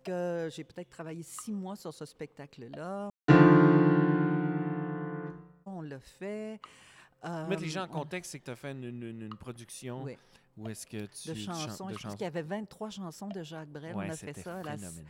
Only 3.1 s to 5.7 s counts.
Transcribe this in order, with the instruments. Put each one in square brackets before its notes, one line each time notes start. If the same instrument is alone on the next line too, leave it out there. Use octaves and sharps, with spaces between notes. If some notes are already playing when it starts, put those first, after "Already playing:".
[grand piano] D3 D#3 F3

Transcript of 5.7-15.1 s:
on l'a fait. Pour mettre les gens en Euh, contexte, c'est que tu as fait une, une- une production Oui. où est-ce que tu de chan- chansons. de Je pense qu'il y avait 23 chansons de Jacques Brel. Ouais, on a fait ça à la,